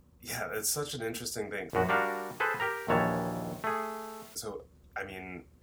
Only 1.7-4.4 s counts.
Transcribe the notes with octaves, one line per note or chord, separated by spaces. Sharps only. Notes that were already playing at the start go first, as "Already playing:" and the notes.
A#1 F#2 F#4
G3 D4 F#4 A#4 F5
G#4 A4 B4 C5
G4 A#4 A#5
A#1 D#2 D#3 E3 C#5 A5
A3 G#4